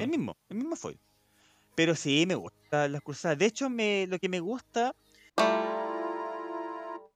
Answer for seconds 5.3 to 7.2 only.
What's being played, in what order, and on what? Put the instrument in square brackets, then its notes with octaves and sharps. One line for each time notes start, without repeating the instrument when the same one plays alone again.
[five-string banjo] G3 A3 [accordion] E4 F4 A#5